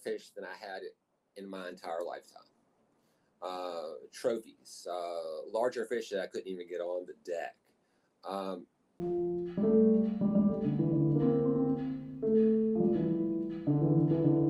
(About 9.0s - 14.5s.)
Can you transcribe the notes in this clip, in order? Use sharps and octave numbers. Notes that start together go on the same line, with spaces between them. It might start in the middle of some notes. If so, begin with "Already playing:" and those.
Already playing: F3
G3
A3
G3
G3
A3
D3
E3
D3
A#3
C4
C4
C4
A3
F3
G3
E3
D3
E3
E3
E3
D3